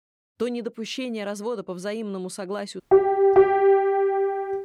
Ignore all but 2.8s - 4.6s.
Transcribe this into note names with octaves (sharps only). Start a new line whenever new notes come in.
G4
G4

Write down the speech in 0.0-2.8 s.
то недопущение развода по взаимному согласию